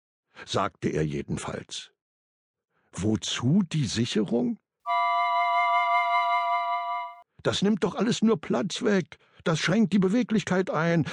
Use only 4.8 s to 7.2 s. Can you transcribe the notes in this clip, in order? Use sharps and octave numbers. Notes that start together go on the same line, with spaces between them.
F5 B5 D6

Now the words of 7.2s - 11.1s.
Das nimmt doch alles nur Platz weg. Das schränkt die Beweglichkeit ein.